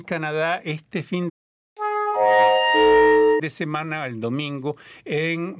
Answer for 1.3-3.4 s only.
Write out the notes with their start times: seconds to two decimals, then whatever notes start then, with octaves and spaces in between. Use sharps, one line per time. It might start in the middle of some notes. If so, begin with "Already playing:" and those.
1.79 G#4
2.14 C5 D#5 F#5 A#5
2.74 D#4 A4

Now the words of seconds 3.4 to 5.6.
de semana, el domingo, en